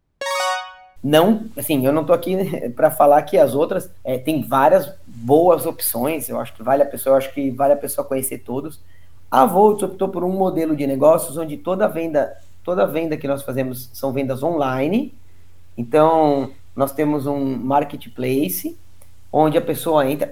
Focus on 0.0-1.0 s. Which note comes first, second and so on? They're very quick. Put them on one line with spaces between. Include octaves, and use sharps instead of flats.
C#5 A#5 C#6 D#6 F#5